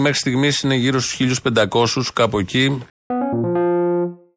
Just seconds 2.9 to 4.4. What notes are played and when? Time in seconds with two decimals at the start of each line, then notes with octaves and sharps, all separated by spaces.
3.10 B3
3.21 C#4
3.32 A#2
3.44 F3
3.55 F3